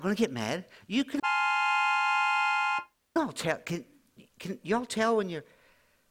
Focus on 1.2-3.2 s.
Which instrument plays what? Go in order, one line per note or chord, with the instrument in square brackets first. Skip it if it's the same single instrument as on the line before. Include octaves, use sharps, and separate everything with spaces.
[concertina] G#5 A5 C6 F6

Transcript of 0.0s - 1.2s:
going to get mad. You can